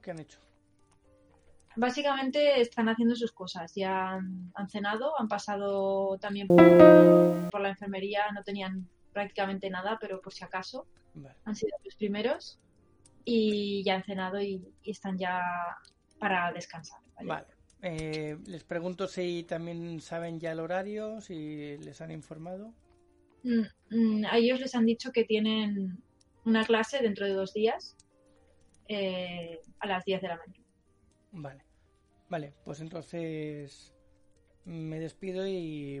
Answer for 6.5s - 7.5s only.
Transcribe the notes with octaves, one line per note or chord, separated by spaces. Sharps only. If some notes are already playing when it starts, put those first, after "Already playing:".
Already playing: F3
E4
D#4